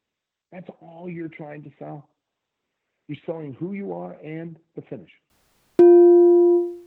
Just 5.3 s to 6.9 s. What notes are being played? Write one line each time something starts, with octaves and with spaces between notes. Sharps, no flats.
F4